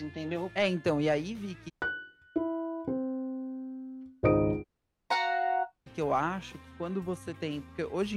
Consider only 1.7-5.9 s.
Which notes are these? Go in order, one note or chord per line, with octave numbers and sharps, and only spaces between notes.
F#6
E4
C4
G#1 C#2 D#4 C5 D#6 D7
F#4 F5 F#5 A#5